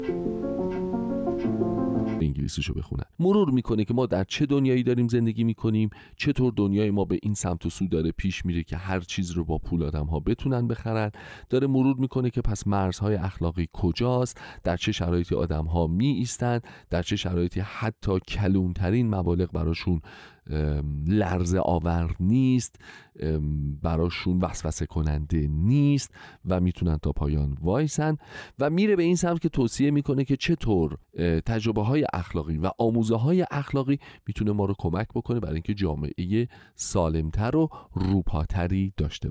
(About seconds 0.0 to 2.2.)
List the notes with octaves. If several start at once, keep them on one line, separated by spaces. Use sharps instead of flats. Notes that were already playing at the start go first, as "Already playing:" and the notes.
Already playing: C4 A4
F3
A3
C#4
F#3
F#3
A#3
C#4
F4
A2
F3
C4
A2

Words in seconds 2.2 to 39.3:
انگلیسیش رو بخونن. مرور می‌کنه که ما در چه دنیایی داریم زندگی می‌کنیم چطور دنیای ما به این سمت و سو داره پیش میره که هر چیز رو با پول آدم ها بتونن بخرن. داره مرور می‌کنه که پس مرزهای اخلاقی کجاست در چه شرایطی آدم ها می ایستند در چه شرایطی حتی کلونترین مبالغ براشون لرزه آور نیست براشون وسوسه کننده نیست و می‌تونن تا پایان وایسن و میره به این سمت که توصیه می‌کنه که چطور تجربه های اخلاقی و آموزه های اخلاقی می‌تونه ما رو کمک بکنه برای اینکه جامعه سالمتر و روپاتری داشته